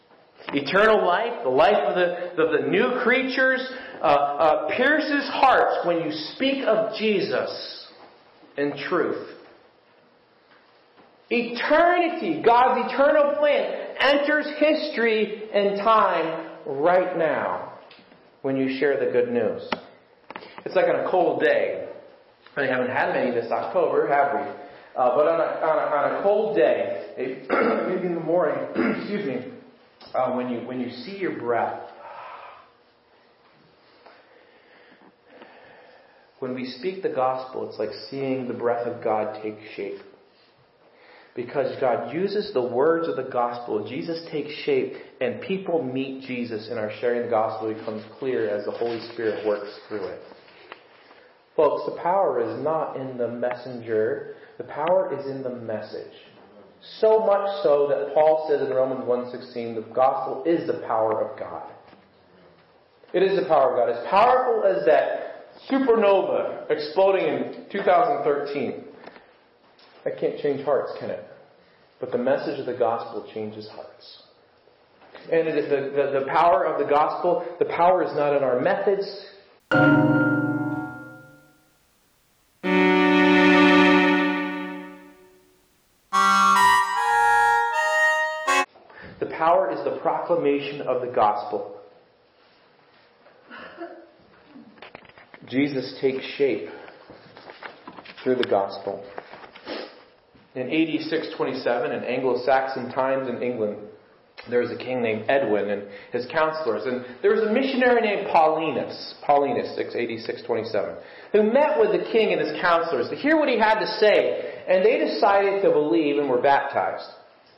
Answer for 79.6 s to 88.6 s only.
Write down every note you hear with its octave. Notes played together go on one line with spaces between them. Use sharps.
B2 D3 D#4 C5 F6
F#3 D4
G3 C#6
A#5 B5
A#4 G#5
D#5 A#5
C#4 F#4 C5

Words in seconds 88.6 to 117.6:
The power is the proclamation of the gospel. Jesus takes shape through the gospel. In AD 627, in Anglo-Saxon times in England, there was a king named Edwin and his counselors, and there was a missionary named Paulinus, Paulinus, 6, AD 627, who met with the king and his counselors to hear what he had to say, and they decided to believe and were baptized.